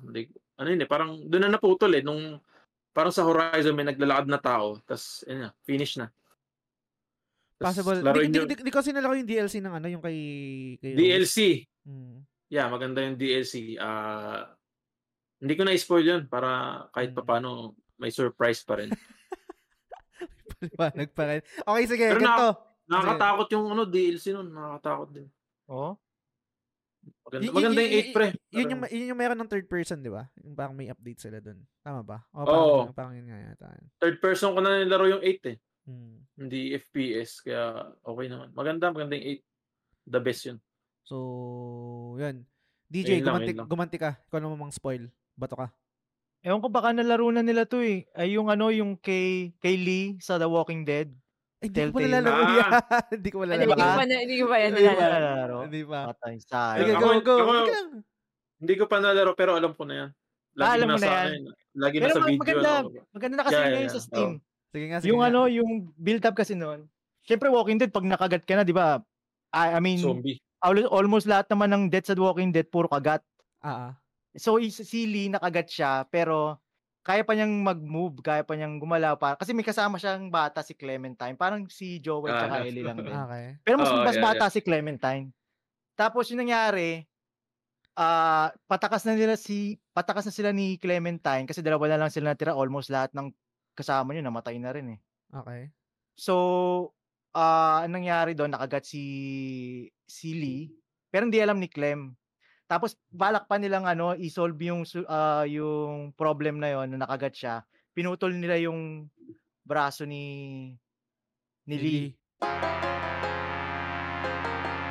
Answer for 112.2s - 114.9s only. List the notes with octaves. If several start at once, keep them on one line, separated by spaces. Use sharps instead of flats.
F2 C#3 F3 F4 G#4
E4 G4
C#4 F4
C4 E4
G#4 C5
G#4 C5
G4 A#4
G4 A#4